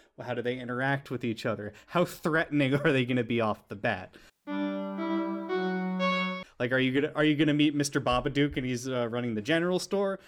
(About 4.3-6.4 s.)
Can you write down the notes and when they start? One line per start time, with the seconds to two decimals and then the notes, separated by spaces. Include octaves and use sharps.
4.47 G3 D4
4.98 E4
5.49 F#3 F#4
6.00 C#5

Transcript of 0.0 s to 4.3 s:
Well, how do they interact with each other? How threatening are they going to be off the bat?